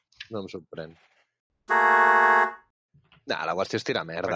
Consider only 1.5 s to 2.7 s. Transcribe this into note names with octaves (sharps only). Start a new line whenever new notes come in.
A3 A#3 F#4 G#4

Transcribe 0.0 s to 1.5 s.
No em sorprèn.